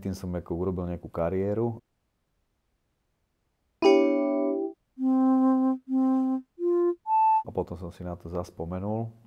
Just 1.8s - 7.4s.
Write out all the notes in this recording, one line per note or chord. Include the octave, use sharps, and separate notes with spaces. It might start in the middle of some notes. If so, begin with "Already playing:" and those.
B3 D4 E4 G4 C#5
C4
C4
F4
A5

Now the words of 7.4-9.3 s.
a potom som si na to zaspomenul